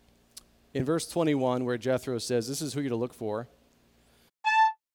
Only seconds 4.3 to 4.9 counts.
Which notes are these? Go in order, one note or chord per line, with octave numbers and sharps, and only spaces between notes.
A5